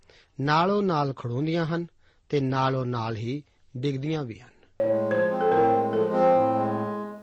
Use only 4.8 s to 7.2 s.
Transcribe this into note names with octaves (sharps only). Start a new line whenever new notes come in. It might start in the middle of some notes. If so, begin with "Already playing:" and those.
Already playing: A2 C#5
G#3
F3 C5
C4
A4
A2 A#4
G#3
F3 A4
C4
A2
G#3